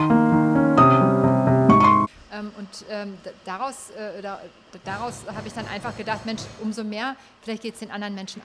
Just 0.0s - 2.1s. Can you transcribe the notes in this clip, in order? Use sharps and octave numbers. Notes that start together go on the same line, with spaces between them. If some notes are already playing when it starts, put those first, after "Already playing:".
Already playing: D#3 C6
A#3
D#3
C#4
C3 D#6
G3
C3
C3
G#2 C#6
C#6
C6